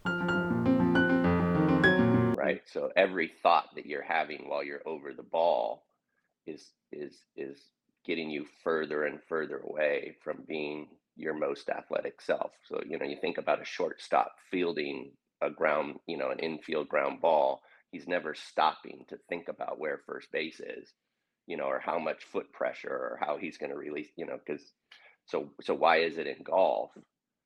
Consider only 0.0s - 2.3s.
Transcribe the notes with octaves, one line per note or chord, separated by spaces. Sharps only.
F3 F6
F3
F6
F3
A#2
C4
F3
C4 F#6
C4
F2
F2
D#3
C4
F#3 G#6
A#2
A#2